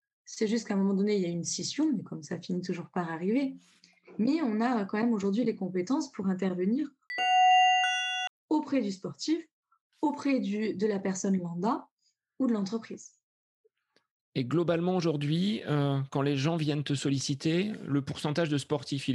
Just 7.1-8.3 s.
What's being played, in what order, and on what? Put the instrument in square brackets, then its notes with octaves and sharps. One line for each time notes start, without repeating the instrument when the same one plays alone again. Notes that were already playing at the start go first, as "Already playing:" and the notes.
Already playing: [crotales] B6
[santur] F#5 [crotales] F7
[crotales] F7
F#6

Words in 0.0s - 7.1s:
C'est juste qu'à un moment donné, il y a une scission, mais comme ça finit toujours par arriver. Mais on a quand même aujourd'hui les compétences pour intervenir